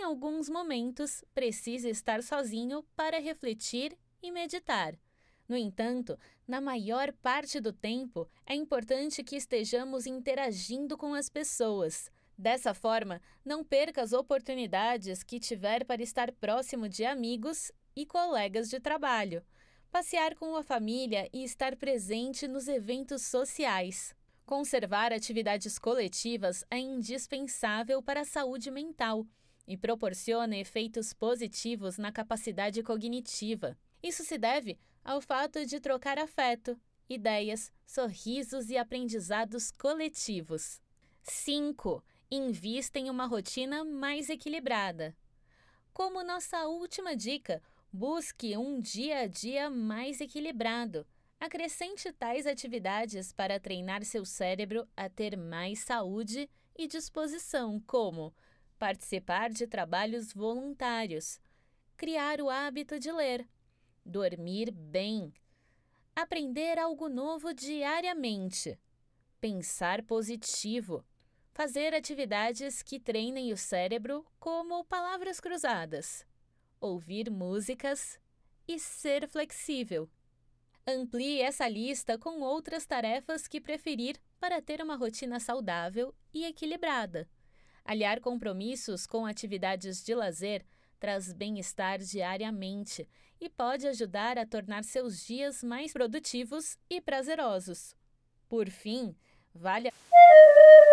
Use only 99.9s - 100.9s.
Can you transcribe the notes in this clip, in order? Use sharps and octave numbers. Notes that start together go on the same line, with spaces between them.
F5
D#5
D5
D#5
D#5
D5